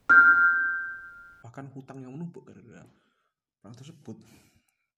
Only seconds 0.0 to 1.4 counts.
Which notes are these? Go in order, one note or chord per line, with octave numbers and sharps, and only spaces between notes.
F6 G6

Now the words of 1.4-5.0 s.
Bahkan hutang yang menumpuk gara-gara perang tersebut